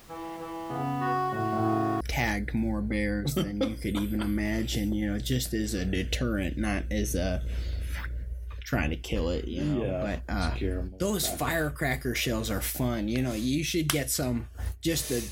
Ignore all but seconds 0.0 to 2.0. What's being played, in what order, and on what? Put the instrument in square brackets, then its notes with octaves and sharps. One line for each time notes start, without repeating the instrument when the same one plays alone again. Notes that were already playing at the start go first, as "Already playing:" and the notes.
[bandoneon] E3
E3
[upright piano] C#3 [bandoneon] B3
[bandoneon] F#4
[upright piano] A2 [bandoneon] F#4
[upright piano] A2
[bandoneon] C#3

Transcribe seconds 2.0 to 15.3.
tagged more bears than you could even imagine, you know, just as a deterrent, not as a trying to kill it, you know. Yeah, but uh, those firecracker shells are fun. You know, you should get some just to